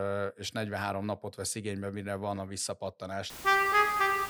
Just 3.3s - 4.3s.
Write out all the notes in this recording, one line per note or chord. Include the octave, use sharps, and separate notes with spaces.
G4
G#4
G4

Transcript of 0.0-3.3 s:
és 43 napot vesz igénybe, mire van a visszapattanás.